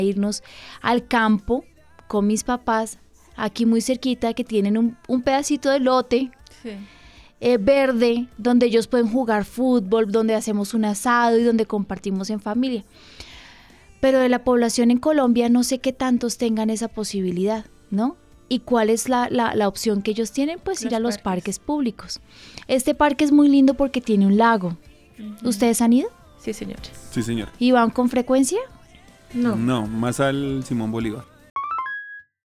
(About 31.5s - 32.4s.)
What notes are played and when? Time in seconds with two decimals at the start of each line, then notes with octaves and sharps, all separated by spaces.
31.56 C#6
31.64 D6
31.71 E6
31.78 C6
31.86 G#6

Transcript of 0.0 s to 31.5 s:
irnos al campo con mis papás, aquí muy cerquita, que tienen un, pedacito de lote. Eh, verde, donde ellos pueden jugar fútbol, donde hacemos un asado y donde compartimos en familia. Pero de la población en Colombia no sé qué tantos tengan esa posibilidad, ¿no? ¿Y cuál es la, opción que ellos tienen? Pues ir a los parques. públicos. Este parque es muy lindo porque tiene un lago. ¿Ustedes han ido? Sí, señor. Sí, señor. ¿Y van con frecuencia? No. No, más al Simón Bolívar.